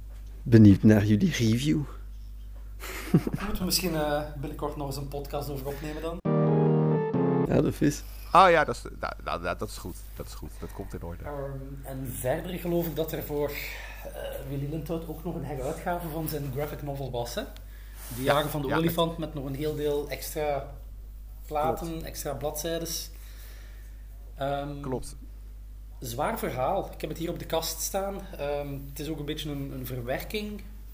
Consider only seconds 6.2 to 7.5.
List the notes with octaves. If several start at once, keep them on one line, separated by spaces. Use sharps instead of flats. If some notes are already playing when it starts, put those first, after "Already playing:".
D#3 G3 A#3 D5
G#4
A4
C#3 F3 G#3 C4 A4